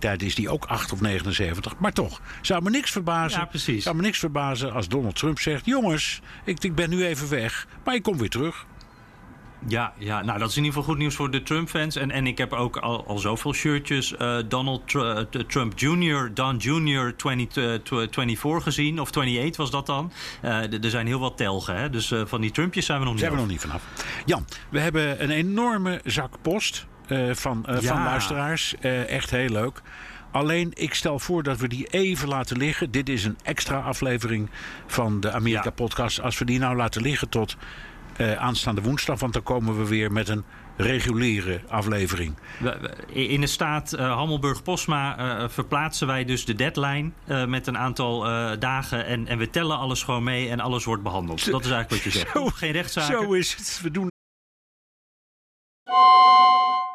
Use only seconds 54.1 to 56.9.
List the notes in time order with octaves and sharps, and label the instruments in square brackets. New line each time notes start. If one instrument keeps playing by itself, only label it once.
[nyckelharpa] F#5 C6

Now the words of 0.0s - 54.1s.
tijd is hij ook 8 of 79. Maar toch, zou me niks verbazen. Ja, precies. Zou me niks verbazen als Donald Trump zegt: Jongens, ik, ik ben nu even weg, maar ik kom weer terug. Ja, ja, nou dat is in ieder geval goed nieuws voor de Trump-fans. En, en ik heb ook al, al zoveel shirtjes uh, Donald uh, Trump Jr., Don Jr. 20, 24 gezien. Of 28 was dat dan. Uh, er zijn heel wat telgen, hè? dus van die Trumpjes zijn we nog niet Zijn we nog niet vanaf. Jan, we hebben een enorme zak post van, ja. van luisteraars. echt heel leuk. Alleen, ik stel voor dat we die even laten liggen. Dit is een extra aflevering van de Amerika-podcast. Als we die nou laten liggen tot uh, aanstaande woensdag. Want dan komen we weer met een reguliere aflevering. In de staat uh, Hammelburg-Posma uh, verplaatsen wij dus de deadline uh, met een aantal dagen. En, en we tellen alles gewoon mee en alles wordt behandeld. Dat is eigenlijk wat je zegt. Zo, Geen rechtszaken. Zo is het. We, doen